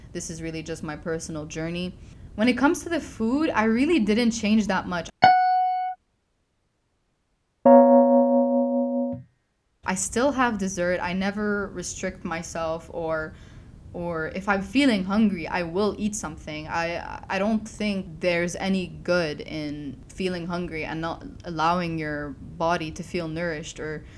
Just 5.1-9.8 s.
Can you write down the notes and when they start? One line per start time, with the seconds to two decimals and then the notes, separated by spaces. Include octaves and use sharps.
5.24 F#5
7.65 B3 C#5 F5 A#5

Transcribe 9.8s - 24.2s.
I still have dessert. I never restrict myself or or if I'm feeling hungry, I will eat something. I I don't think there's any good in feeling hungry and not allowing your body to feel nourished or